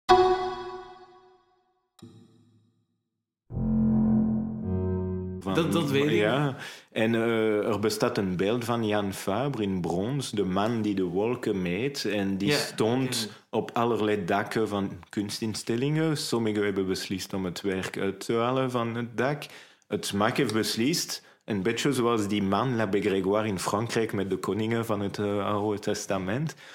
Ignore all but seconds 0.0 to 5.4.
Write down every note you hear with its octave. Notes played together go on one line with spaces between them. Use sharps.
F#4 F#5 G#5 B5
F1
F#2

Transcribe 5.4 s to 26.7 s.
Van, dat, dat weet ik. Ja. En uh, er bestaat een beeld van Jan Faber in brons, de man die de wolken meet. En die stond op allerlei dakken van kunstinstellingen. Sommigen hebben beslist om het werk uit te halen van het dak. Het SMAC heeft beslist, een beetje zoals die man, L'Abbé Grégoire in Frankrijk met de koningen van het uh, Oude Testament